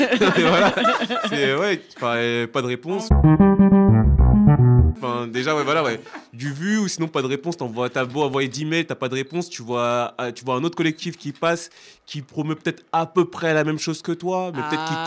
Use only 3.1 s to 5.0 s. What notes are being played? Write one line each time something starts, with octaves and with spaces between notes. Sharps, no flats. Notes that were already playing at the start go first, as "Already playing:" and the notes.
C#2
D#3
G3
G3
G3
A2
C#2
B1
G#3
D3
B2
D#2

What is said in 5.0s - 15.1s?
Enfin, déjà, ouais, voilà, ouais. Du vu ou sinon pas de réponse. T'envoies, t'as beau envoyer 10 mails, t'as pas de réponse. Tu vois, euh, tu vois un autre collectif qui passe, qui promeut peut-être à peu près la même chose que toi, mais peut-être qu'il Ah,